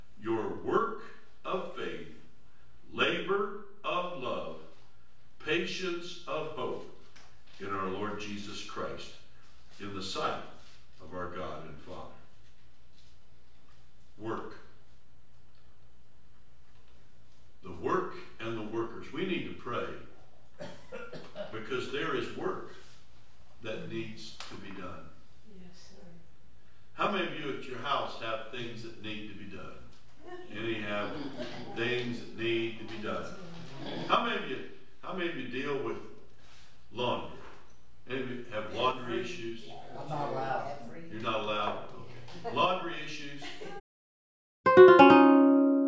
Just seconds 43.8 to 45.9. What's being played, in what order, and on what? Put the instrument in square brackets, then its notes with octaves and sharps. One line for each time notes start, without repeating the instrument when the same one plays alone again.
[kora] C5
F#4
F4
C#4
D#4